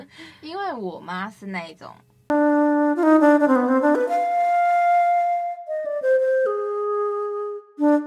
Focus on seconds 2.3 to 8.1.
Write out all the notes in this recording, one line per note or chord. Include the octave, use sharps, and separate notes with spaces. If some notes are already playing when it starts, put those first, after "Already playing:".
Already playing: D4
F4
D#4
D4
D4
C4
B3
C4
D4
B4
F5
D#5
D5
C5
C5
G#4
D4